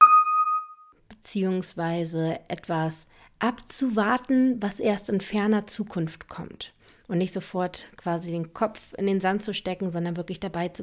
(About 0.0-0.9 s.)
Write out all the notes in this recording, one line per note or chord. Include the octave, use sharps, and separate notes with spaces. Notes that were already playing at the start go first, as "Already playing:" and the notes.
D#6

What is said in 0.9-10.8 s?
beziehungsweise etwas abzuwarten, was erst in ferner Zukunft kommt. Und nicht sofort quasi den Kopf in den Sand zu stecken, sondern wirklich dabei zu